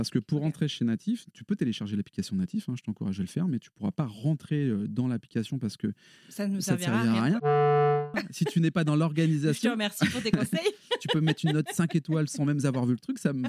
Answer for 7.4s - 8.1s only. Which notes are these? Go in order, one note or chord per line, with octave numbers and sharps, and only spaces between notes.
D3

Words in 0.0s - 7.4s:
Parce que pour Ok. rentrer chez Natif, tu peux télécharger l'application Natif, hein, je t'encourage à le faire, mais tu pourras pas rentrer euh, dans l'application parce que Ça ne nous ça ne servira servira à rien.